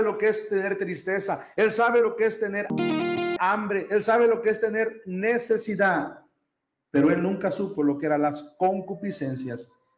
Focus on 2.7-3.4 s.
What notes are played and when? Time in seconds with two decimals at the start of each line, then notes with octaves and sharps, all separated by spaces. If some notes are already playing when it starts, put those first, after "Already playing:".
Already playing: D#3 G3 A#3
2.79 F4
2.90 D#4
3.00 F4
3.17 F4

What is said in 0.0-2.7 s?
lo que es tener tristeza. Él sabe lo que es tener